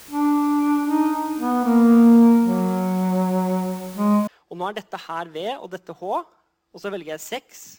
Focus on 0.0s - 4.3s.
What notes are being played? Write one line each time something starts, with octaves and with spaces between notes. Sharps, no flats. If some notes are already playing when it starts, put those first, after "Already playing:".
D4
D#4
B3
A#3
F#3
G#3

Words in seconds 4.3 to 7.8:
Og nå er dette her V og dette H. Og så velger jeg 6,